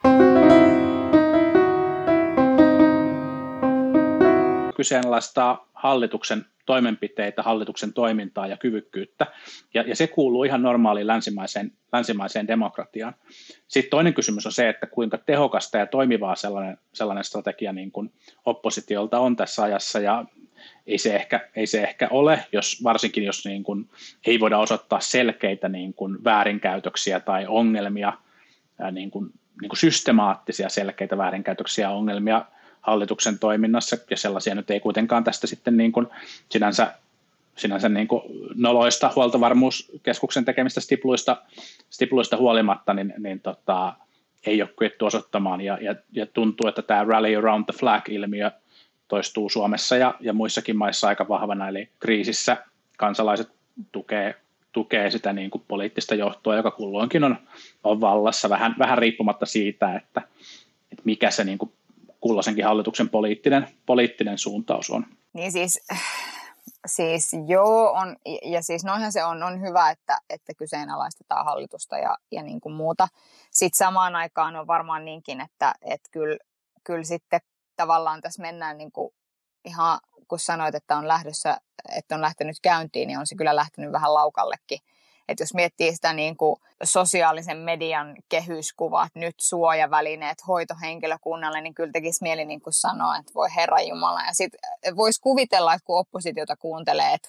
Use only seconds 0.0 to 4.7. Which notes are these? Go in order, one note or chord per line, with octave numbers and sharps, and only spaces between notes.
C4
F#4
E4
D#4
E4
D#4
E4
F#4
E4
C4
D#4
D#4
C4
D#4
F#4
E4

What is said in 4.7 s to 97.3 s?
kyseenalaistaa hallituksen toimenpiteitä, hallituksen toimintaa ja kyvykkyyttä, ja, ja se kuuluu ihan normaaliin länsimaiseen, länsimaiseen demokratiaan. Sitten toinen kysymys on se, että kuinka tehokasta ja toimivaa sellainen, sellainen strategia niin kuin oppositiolta on tässä ajassa, ja ei se ehkä, ei se ehkä ole, jos, varsinkin jos niin kuin, ei voida osoittaa selkeitä niin kuin, väärinkäytöksiä tai ongelmia, niin kuin, niin kuin systemaattisia selkeitä väärinkäytöksiä ja ongelmia hallituksen toiminnassa, ja sellaisia nyt ei kuitenkaan tästä sitten niin kuin sinänsä, sinänsä niin kuin noloista huoltovarmuuskeskuksen tekemistä stipluista, stipluista huolimatta, niin, niin tota, ei ole kyetty osoittamaan, ja, ja, ja tuntuu, että tämä rally around the flag-ilmiö toistuu Suomessa ja, ja muissakin maissa aika vahvana, eli kriisissä kansalaiset tukee, tukee sitä niin kuin poliittista johtoa, joka kulloinkin on, on vallassa, vähän, vähän riippumatta siitä, että, että mikä se niin kuin kulloisenkin hallituksen poliittinen, poliittinen suuntaus on. Niin siis Siis joo, on, ja siis noihän se on, on hyvä, että, että kyseenalaistetaan hallitusta ja, ja niin kuin muuta. Sitten samaan aikaan on varmaan niinkin, että, että kyllä, kyllä sitten tavallaan tässä mennään niin kuin ihan, kun sanoit, että on lähdössä, että on lähtenyt käyntiin, niin on se kyllä lähtenyt vähän laukallekin. Että jos miettii sitä niin kuin sosiaalisen median kehyskuvat, nyt suojavälineet hoitohenkilökunnalle, niin kyllä tekisi mieli niin kuin sanoa, että voi Herra Jumala. Ja sitten voisi kuvitella, että kun oppositiota kuuntelee, että